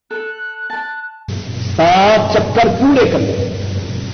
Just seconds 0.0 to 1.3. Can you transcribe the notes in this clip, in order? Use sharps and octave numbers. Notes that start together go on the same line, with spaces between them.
A4 F#6
A5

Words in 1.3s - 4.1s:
سات چکر پورے کر لے،